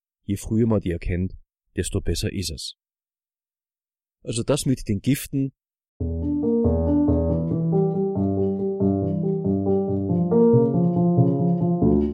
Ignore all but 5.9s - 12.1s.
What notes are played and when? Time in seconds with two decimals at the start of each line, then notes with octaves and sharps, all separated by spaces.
6.00 E2
6.22 D4
6.43 A#3
6.64 E2
6.86 D4
7.08 E2
7.30 E3
7.51 E3
7.72 G3
7.94 G3
8.15 G2
8.37 G3
8.59 G3
8.80 G2
9.02 E3
9.23 G3
9.44 G2
9.66 G3
9.88 G2
10.09 F3
10.31 A#3
10.53 C#3
10.74 F3
10.96 F3
11.17 C#3
11.39 F3
11.61 F3
11.82 D2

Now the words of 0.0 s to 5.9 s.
Je früher man die erkennt, desto besser ist es. Also das mit den Giften